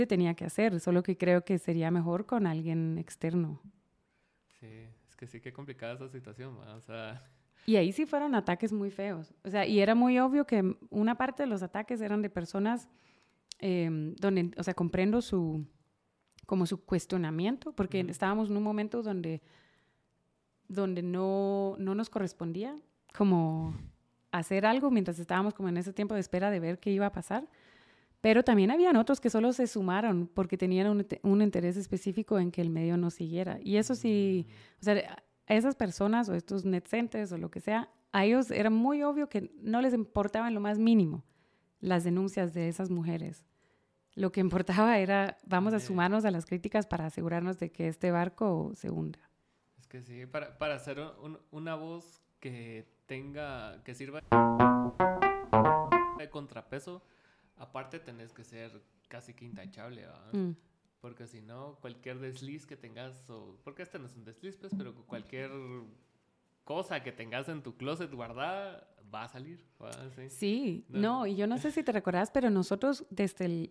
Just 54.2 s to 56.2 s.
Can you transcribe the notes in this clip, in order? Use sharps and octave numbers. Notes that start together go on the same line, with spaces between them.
A#2
B2
F#3
G4
A2
D#3
F4